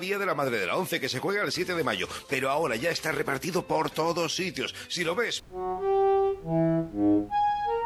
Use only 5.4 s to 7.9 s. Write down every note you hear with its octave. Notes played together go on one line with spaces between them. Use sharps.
F#3
G4
E3
G#2
G#5
A#4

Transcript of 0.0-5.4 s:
día de la madre de la ONCE que se juega el 7 de mayo, pero ahora ya está repartido por todos sitios. Si lo ves,